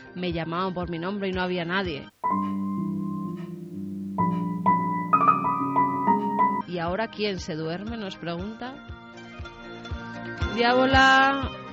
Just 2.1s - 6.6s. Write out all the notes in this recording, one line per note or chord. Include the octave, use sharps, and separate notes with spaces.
B5
G2 C6
E3
F3
G2
A#1 B5
A#1 B5
C#3 D#6
D6
D#6
B5
C#3
B5
G#3 A#5
B5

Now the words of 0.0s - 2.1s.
me llamaban por mi nombre y no había nadie.